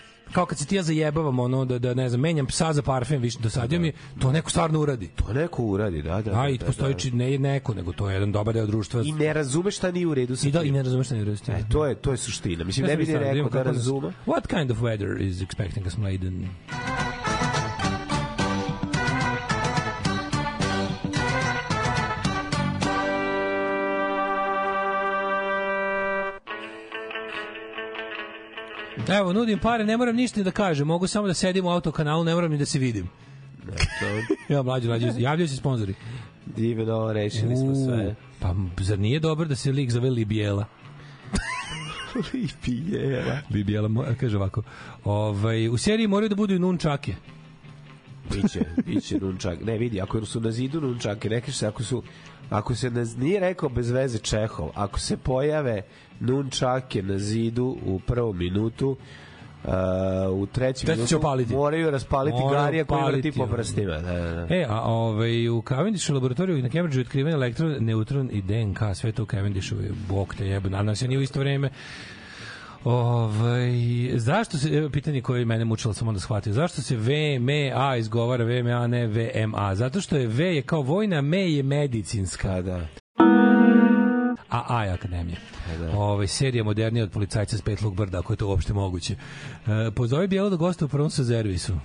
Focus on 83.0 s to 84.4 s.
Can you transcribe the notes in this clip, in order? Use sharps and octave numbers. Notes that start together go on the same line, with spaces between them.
G#3 A#3 B3 E4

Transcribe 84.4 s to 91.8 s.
a A je akademija. da. Ovaj, serija modernija od policajca s petlog brda, ako je to uopšte moguće. E, pozovi Bijelo da gosta u prvom sa servisu.